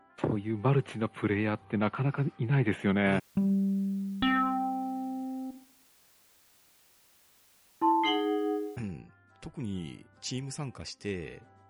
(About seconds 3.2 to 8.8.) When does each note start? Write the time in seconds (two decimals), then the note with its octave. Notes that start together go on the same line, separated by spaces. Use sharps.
3.37 G3
4.22 C4
7.82 E4 A5 C6
8.04 D#4 G#4 F#5 C7 F#7 G7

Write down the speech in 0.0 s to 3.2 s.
そういうマルチなプレイヤーってなかなかいないですようね。